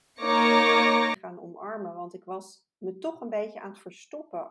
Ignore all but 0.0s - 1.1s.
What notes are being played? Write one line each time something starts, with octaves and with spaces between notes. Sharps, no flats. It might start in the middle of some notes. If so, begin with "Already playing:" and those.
A#3 D#4 C#5 D6 A#6 C#7